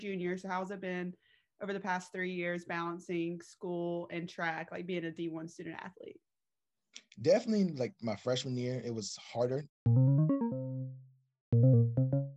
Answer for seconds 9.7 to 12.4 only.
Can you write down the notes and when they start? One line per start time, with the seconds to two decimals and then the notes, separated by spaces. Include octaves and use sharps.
9.86 A#2
9.96 C3
10.07 C#3
10.18 D#3
10.29 C#4
10.41 A#3
10.52 C3
11.53 A#2
11.63 C3
11.73 A#2
11.97 C3
12.13 C#3